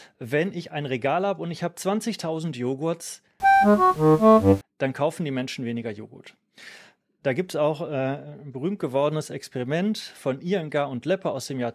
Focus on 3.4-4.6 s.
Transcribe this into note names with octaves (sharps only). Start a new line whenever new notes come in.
G5
G#3
F#4
D#3
A3
G2